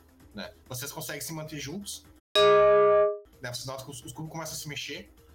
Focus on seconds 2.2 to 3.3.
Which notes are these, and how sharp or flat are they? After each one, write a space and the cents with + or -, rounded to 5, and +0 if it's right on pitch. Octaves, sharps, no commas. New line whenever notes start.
G#4 -10 D#5 +0 D6 +0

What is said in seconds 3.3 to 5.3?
né? Vocês notam que os, os cubos começam a se mexer